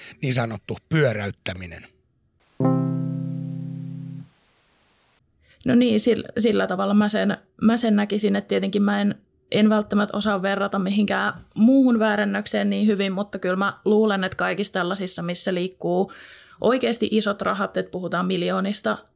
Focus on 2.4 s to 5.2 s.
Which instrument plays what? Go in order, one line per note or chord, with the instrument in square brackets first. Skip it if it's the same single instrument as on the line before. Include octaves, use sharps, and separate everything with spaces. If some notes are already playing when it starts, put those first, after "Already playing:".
[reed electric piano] C3 E3 C4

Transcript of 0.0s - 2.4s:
niin sanottu pyöräyttäminen.